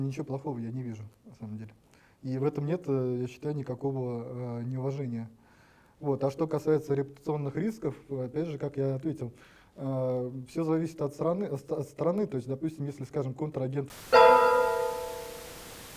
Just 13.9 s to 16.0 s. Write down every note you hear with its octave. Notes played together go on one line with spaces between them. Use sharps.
A#4 B4 E5 A5 B5 D#6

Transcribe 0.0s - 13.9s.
ничего плохого я не вижу, на самом деле. И в этом нет, э, я считаю, никакого э, неуважения. Вот. А что касается репутационных рисков, опять же, как я ответил, э, все зависит от страны, от страны. То есть, допустим, если, скажем, контрагент